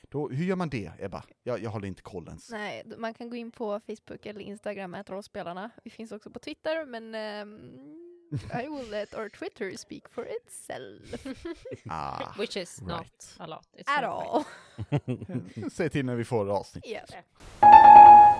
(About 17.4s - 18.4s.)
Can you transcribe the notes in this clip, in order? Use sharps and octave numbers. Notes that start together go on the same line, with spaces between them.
G#5
A5
G#5
G#5
G#5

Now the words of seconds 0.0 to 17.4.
då, hur gör man det, Ebba? Jag, jag håller inte koll ens. Nej, man kan gå in på Facebook eller Instagram, att rollspelarna. Vi finns också på Twitter, men ehm, I will let our Twitter speak for itself. Ah, Which is not right. a lot. It's At not all. Säg till när vi får avsnitt. Yeah.